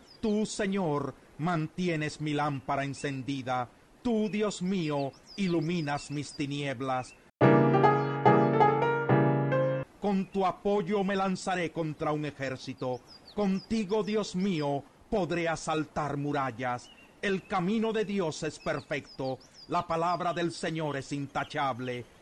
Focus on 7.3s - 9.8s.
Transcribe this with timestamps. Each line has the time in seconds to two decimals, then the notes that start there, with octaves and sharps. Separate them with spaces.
7.41 C#3 E3 G3 A#3 D4
7.74 G4
7.84 G#4
8.25 C#3 E3 G3 A#3 G#4
8.53 A4
8.60 G#4
8.68 A4
8.82 A#4
9.09 C#3 E3 G3 A#3
9.52 C5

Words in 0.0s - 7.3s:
Tú, Señor, mantienes mi lámpara encendida Tú, Dios mío, iluminas mis tinieblas.